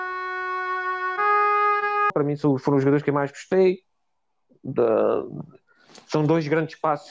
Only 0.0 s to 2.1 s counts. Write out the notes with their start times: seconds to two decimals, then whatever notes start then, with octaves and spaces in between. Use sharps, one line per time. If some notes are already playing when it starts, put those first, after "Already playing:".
Already playing: F#4
1.18 G#4
1.82 G#4